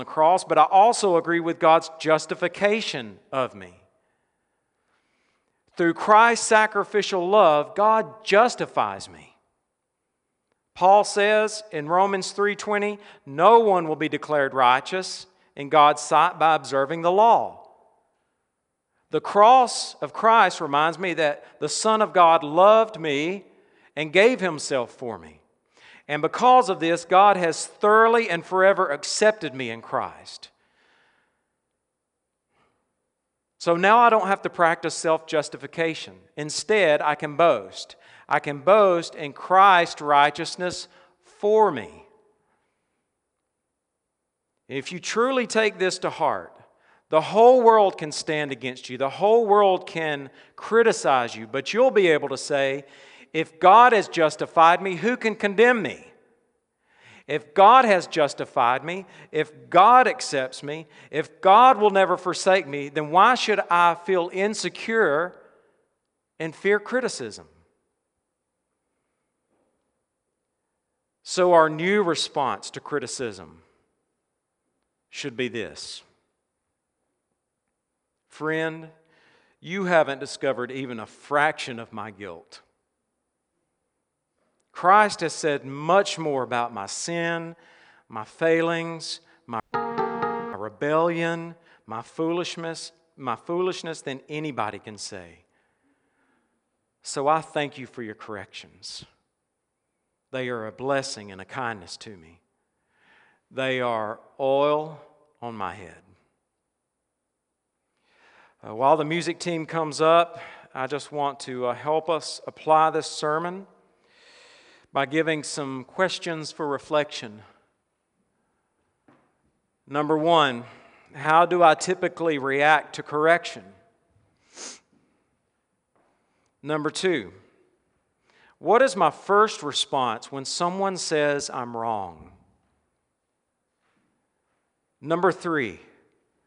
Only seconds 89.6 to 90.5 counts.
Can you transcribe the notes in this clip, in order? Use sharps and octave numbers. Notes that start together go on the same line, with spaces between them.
A#3 G#4 A#4
G4 A4
G#4 A#4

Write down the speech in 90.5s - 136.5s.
rebellion, my foolishness, my foolishness than anybody can say. So I thank you for your corrections. They are a blessing and a kindness to me. They are oil on my head. Uh, while the music team comes up, I just want to uh, help us apply this sermon by giving some questions for reflection. Number one, how do I typically react to correction? Number two, what is my first response when someone says I'm wrong? Number three,